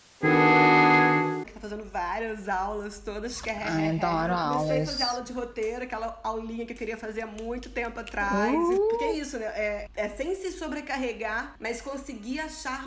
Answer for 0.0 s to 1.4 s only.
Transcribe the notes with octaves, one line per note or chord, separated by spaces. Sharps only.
D#3 B3 D4 F#4 G#4 A4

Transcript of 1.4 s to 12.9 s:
que tá fazendo várias aulas todas, que é Ai, adoro eu comecei aulas. a fazer aula de roteiro, aquela aulinha que eu queria fazer há muito tempo atrás. Uh. Porque é isso, né? É, é sem se sobrecarregar, mas conseguir achar